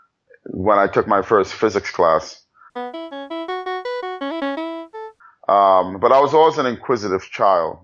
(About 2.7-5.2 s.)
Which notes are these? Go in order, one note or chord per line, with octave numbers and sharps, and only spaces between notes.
B3
E4
C#4
E4
F#4
F#4
B4
F#4
C#4
E4
C#4
E4
A4